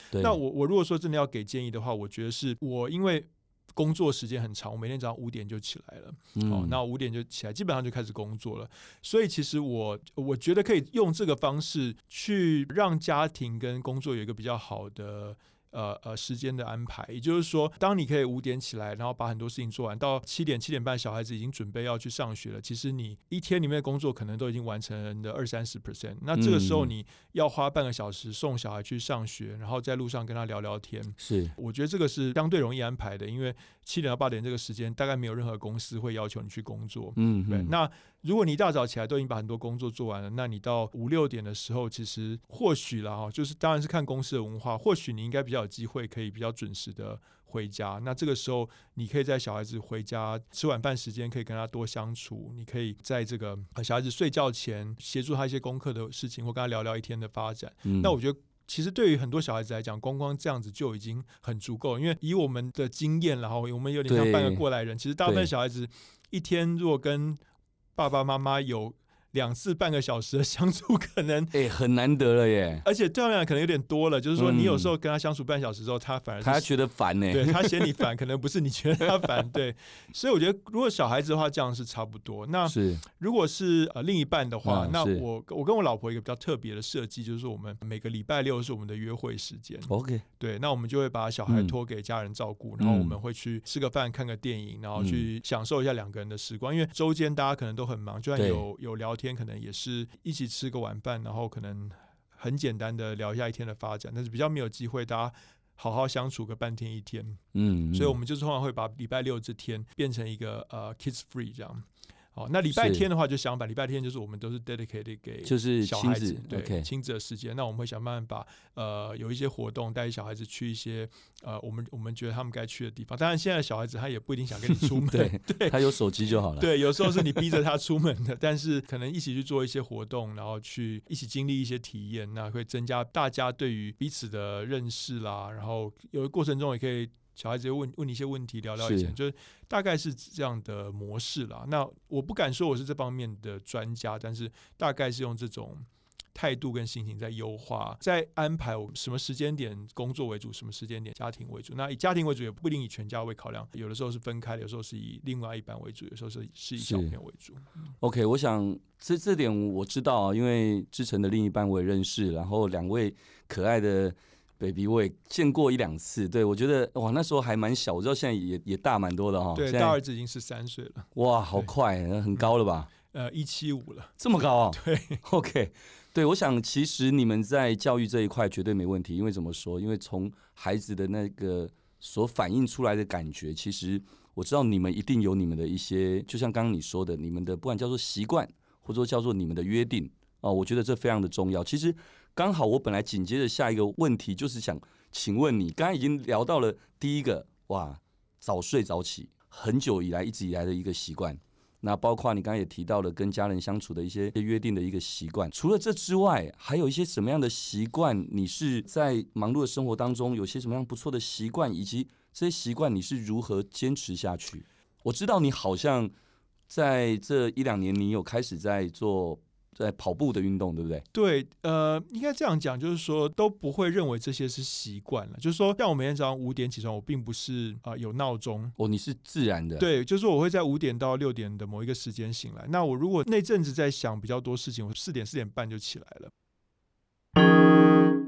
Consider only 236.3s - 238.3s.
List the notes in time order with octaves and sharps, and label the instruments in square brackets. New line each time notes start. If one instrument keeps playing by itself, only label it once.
[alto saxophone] D#3 [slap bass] F3 [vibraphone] C#4 D#4 G#4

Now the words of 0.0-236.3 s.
那我我如果说真的要给建议的话，我觉得是我因为工作时间很长，我每天早上五点就起来了，嗯、哦，那五点就起来，基本上就开始工作了。所以其实我我觉得可以用这个方式去让家庭跟工作有一个比较好的。呃呃，时间的安排，也就是说，当你可以五点起来，然后把很多事情做完，到七点七点半，小孩子已经准备要去上学了。其实你一天里面的工作可能都已经完成了你的二三十 percent。那这个时候你要花半个小时送小孩去上学，然后在路上跟他聊聊天。是，我觉得这个是相对容易安排的，因为七点到八点这个时间，大概没有任何公司会要求你去工作。嗯，对。那如果你一大早起来都已经把很多工作做完了，那你到五六点的时候，其实或许了哈，就是当然是看公司的文化，或许你应该比较。有机会可以比较准时的回家，那这个时候你可以在小孩子回家吃晚饭时间，可以跟他多相处。你可以在这个小孩子睡觉前协助他一些功课的事情，或跟他聊聊一天的发展。嗯、那我觉得，其实对于很多小孩子来讲，光光这样子就已经很足够。因为以我们的经验，然后我们有点像半个过来人。其实大部分小孩子一天如果跟爸爸妈妈有两次半个小时的相处，可能哎、欸、很难得了耶。而且对他们俩可能有点多了，就是说你有时候跟他相处半小时之后，他反而他觉得烦呢，对他嫌你烦，可能不是你觉得他烦。对，所以我觉得如果小孩子的话，这样是差不多。那是如果是呃另一半的话，嗯、那我我跟我老婆一个比较特别的设计，就是我们每个礼拜六是我们的约会时间。OK，对，那我们就会把小孩托给家人照顾，嗯、然后我们会去吃个饭、看个电影，然后去享受一下两个人的时光。因为周间大家可能都很忙，就算有有聊天，可能也是一起吃个晚饭，然后可能很简单的聊一下一天的发展，但是比较没有机会大家好好相处个半天一天。嗯，嗯，所以我们就通常会把礼拜六这天变成一个呃 kids free 这样。好，那礼拜天的话就相反，礼拜天就是我们都是 dedicated 给就是小孩子，对亲子的时间。那我们会想办法把呃有一些活动带小孩子去一些呃我们我们觉得他们该去的地方。当然，现在小孩子他也不一定想跟你出门， 对， 对他有手机就好了。对，有时候是你逼着他出门的，但是可能一起去做一些活动，然后去一起经历一些体验，那会增加大家对于彼此的认识啦。然后有的过程中也可以。小孩子问问你一些问题，聊聊以前，是就是大概是这样的模式啦。那我不敢说我是这方面的专家，但是大概是用这种态度跟心情在优化，在安排我什么时间点工作为主，什么时间点家庭为主。那以家庭为主也不一定以全家为考量，有的时候是分开的，有时候是以另外一半为主，有时候是是以小朋友为主。OK，我想这这点我知道啊，因为志成的另一半我也认识，然后两位 可爱的。Baby 我也见过一两次，对，我觉得哇，那时候还蛮小，我知道现在也也大蛮多的哈。对，大儿子已经十三岁了。哇，好快，很高了吧？呃，一七五了，这么高啊？对，OK，对，我想其实你们在教育这一块绝对没问题，因为怎么说？因为从孩子的那个所反映出来的感觉，其实我知道你们一定有你们的一些，就像刚刚你说的，你们的不管叫做习惯，或者说叫做你们的约定。哦，我觉得这非常的重要。其实刚好我本来紧接着下一个问题就是想请问你，刚刚已经聊到了第一个，哇，早睡早起，很久以来一直以来的一个习惯。那包括你刚刚也提到了跟家人相处的一些约定的一个习惯。除了这之外，还有一些什么样的习惯？你是在忙碌的生活当中有些什么样不错的习惯，以及这些习惯你是如何坚持下去？我知道你好像在这一两年，你有开始在做。在跑步的运动，对不对？对，呃，应该这样讲，就是说都不会认为这些是习惯了。就是说，像我每天早上五点起床，我并不是啊、呃、有闹钟哦，你是自然的。对，就是我会在五点到六点的某一个时间醒来。那我如果那阵子在想比较多事情，我四点四点半就起来了。